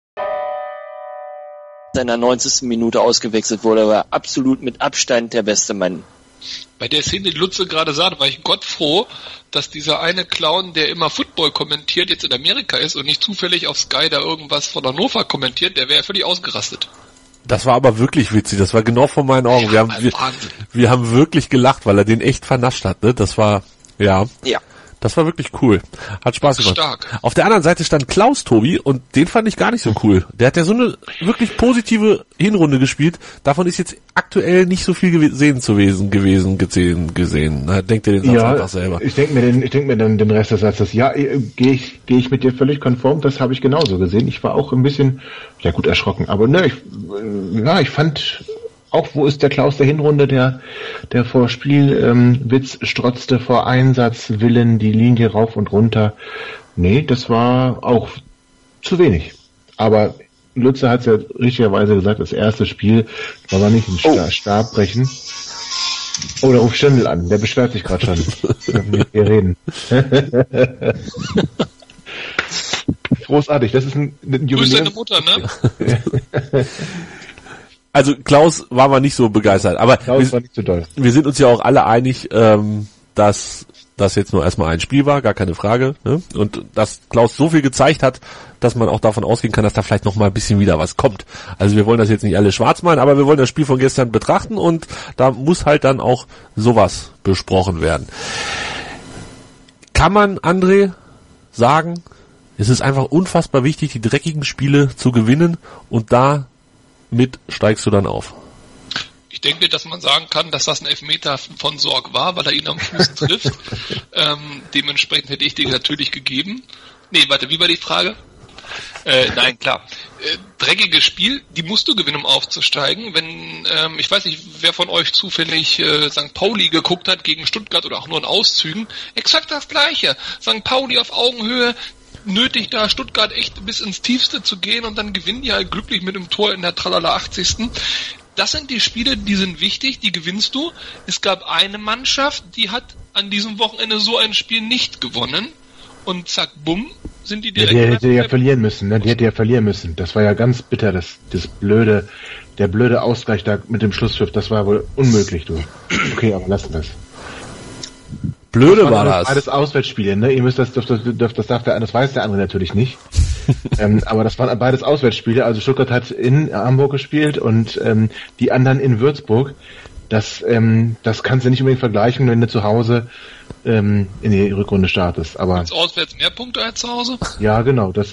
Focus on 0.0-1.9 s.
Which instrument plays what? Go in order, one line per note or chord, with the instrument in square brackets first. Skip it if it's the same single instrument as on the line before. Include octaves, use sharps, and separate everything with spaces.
[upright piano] D5 D#5 F#5 G5 B5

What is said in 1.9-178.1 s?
er in der 90. Minute ausgewechselt wurde. Er war absolut mit Abstand der beste Mann. Bei der Szene, die Lutze gerade sah, war ich Gott froh, dass dieser eine Clown, der immer Football kommentiert, jetzt in Amerika ist und nicht zufällig auf Sky da irgendwas von Hannover kommentiert, der wäre völlig ausgerastet. Das war aber wirklich witzig. Das war genau vor meinen Augen. Wir haben, wir, wir haben wirklich gelacht, weil er den echt vernascht hat. Ne? Das war, ja. Ja. Das war wirklich cool. Hat Spaß gemacht. Stark. Auf der anderen Seite stand Klaus Tobi und den fand ich gar nicht so cool. Der hat ja so eine wirklich positive Hinrunde gespielt. Davon ist jetzt aktuell nicht so viel gesehen zu wesen, gewesen, gesehen, gesehen. Na, denkt ihr den Satz Ja, einfach selber. ich denke mir den, ich denke mir dann den Rest des Satzes. Ja, äh, gehe ich, gehe ich mit dir völlig konform. Das habe ich genauso gesehen. Ich war auch ein bisschen, ja gut erschrocken, aber ne, ich, äh, ja, ich fand auch, wo ist der Klaus der Hinrunde, der, der vor Spielwitz ähm, strotzte vor Einsatzwillen die Linie rauf und runter. Nee, das war auch zu wenig. Aber Lutze hat es ja richtigerweise gesagt, das erste Spiel war man nicht ein Sta Stab brechen. Oh, der ruft an, der beschwert sich gerade schon. Wir reden. Großartig, das ist ein, ein Grüß deine Jubiläum. Mutter, ne? Also Klaus war mal nicht so begeistert, aber Klaus wir, war nicht so doll. wir sind uns ja auch alle einig, ähm, dass das jetzt nur erstmal ein Spiel war, gar keine Frage. Ne? Und dass Klaus so viel gezeigt hat, dass man auch davon ausgehen kann, dass da vielleicht noch mal ein bisschen wieder was kommt. Also wir wollen das jetzt nicht alle schwarz malen, aber wir wollen das Spiel von gestern betrachten und da muss halt dann auch sowas besprochen werden. Kann man, André, sagen, es ist einfach unfassbar wichtig, die dreckigen Spiele zu gewinnen und damit steigst du dann auf. Ich denke, dass man sagen kann, dass das ein Elfmeter von Sorg war, weil er ihn am Fuß trifft. ähm, dementsprechend hätte ich den natürlich gegeben. Nee, warte, wie war die Frage? Äh, nein, klar. Äh, dreckiges Spiel, die musst du gewinnen, um aufzusteigen. Wenn, ähm, ich weiß nicht, wer von euch zufällig äh, St. Pauli geguckt hat gegen Stuttgart oder auch nur in Auszügen, exakt das gleiche. St. Pauli auf Augenhöhe, nötig da Stuttgart echt bis ins Tiefste zu gehen und dann gewinnen die halt glücklich mit dem Tor in der Tralala 80. Das sind die Spiele, die sind wichtig, die gewinnst du. Es gab eine Mannschaft, die hat an diesem Wochenende so ein Spiel nicht gewonnen. Und zack, bumm, sind die Ja, direkt. die hätte ja verlieren müssen, ne? Die hätte ja verlieren müssen. Das war ja ganz bitter, das, das blöde, der blöde Ausgleich da mit dem Schlusspfiff, das war wohl unmöglich, du. Okay, aber lassen wir es. Blöde war Beides- das. Beides Auswärtsspiele, ne? Ihr müsst das, dürft, das, dürft, das darf der, das weiß der andere natürlich nicht. ähm, aber das waren beides Auswärtsspiele. Also Stuttgart hat in Hamburg gespielt und ähm, die anderen in Würzburg. Das, ähm, das kannst du nicht unbedingt vergleichen, wenn du zu Hause ähm, in die Rückrunde startest. Aber Als auswärts mehr Punkte als zu Hause? ja, genau, das